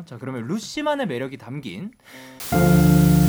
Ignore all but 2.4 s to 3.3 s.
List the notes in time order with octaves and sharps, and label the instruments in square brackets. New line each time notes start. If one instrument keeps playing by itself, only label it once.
[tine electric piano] D2 D3 F3 F5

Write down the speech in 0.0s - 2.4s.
자, 그러면 루시만의 매력이 담긴